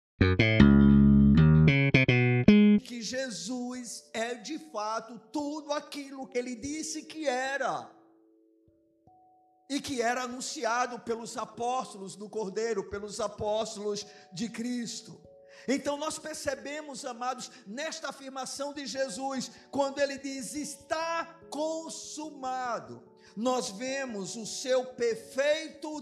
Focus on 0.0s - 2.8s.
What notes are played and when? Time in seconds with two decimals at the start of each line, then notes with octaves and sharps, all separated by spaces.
0.21 F#2
0.39 A2
0.60 C#2
1.37 D#2
1.67 C#3
1.94 C3
2.08 B2
2.48 G#3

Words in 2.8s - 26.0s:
que Jesus é de fato tudo aquilo que ele disse que era e que era anunciado pelos apóstolos do Cordeiro, pelos apóstolos de Cristo. Então nós percebemos, amados, nesta afirmação de Jesus, quando ele diz está consumado, nós vemos o seu perfeito